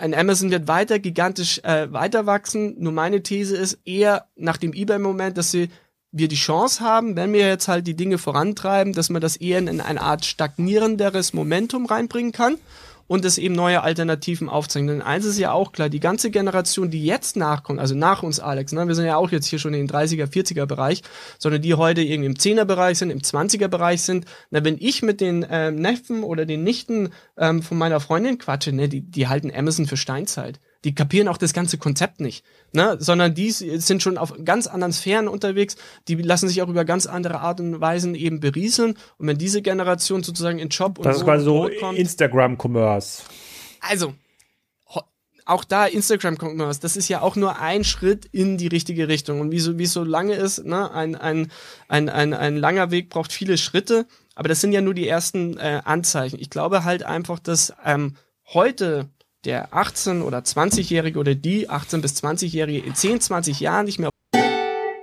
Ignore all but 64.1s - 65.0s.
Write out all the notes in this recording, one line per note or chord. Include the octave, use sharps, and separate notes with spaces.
G4 A4 F#5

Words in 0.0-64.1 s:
ein Amazon wird weiter gigantisch äh, weiter wachsen. Nur meine These ist eher nach dem eBay-Moment, dass sie wir die Chance haben, wenn wir jetzt halt die Dinge vorantreiben, dass man das eher in eine Art stagnierenderes Momentum reinbringen kann und es eben neue Alternativen aufzeigen. Denn eins ist ja auch klar, die ganze Generation, die jetzt nachkommt, also nach uns Alex, ne, wir sind ja auch jetzt hier schon in den 30er, 40er Bereich, sondern die heute irgendwie im 10er Bereich sind, im 20er Bereich sind, na, wenn ich mit den ähm, Neffen oder den Nichten ähm, von meiner Freundin quatsche, ne, die, die halten Amazon für Steinzeit die kapieren auch das ganze Konzept nicht, ne? sondern die sind schon auf ganz anderen Sphären unterwegs, die lassen sich auch über ganz andere Art und Weisen eben berieseln und wenn diese Generation sozusagen in Job und Das ist quasi so Instagram-Commerce. Also, auch da Instagram-Commerce, das ist ja auch nur ein Schritt in die richtige Richtung. Und wie so, wie so lange ist, ne, ein, ein, ein, ein, ein langer Weg braucht viele Schritte, aber das sind ja nur die ersten äh, Anzeichen. Ich glaube halt einfach, dass ähm, heute der 18- oder 20-Jährige oder die 18- bis 20-Jährige in 10, 20 Jahren nicht mehr